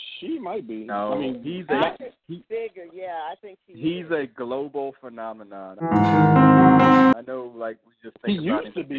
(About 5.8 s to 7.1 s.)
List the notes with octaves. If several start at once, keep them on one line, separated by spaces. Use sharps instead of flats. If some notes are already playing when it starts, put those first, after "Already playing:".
Already playing: E3
G#2
D#3
C4
F#3
C4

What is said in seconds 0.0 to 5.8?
She might be. No, I mean, he's a think he, bigger. Yeah, I think she. he's is. a global phenomenon.